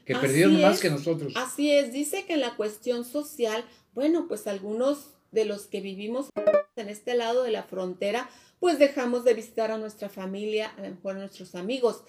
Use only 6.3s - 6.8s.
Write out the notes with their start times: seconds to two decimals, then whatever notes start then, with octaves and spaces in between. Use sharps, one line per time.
6.36 D#4 G#4 D#5
6.47 D#5
6.53 D5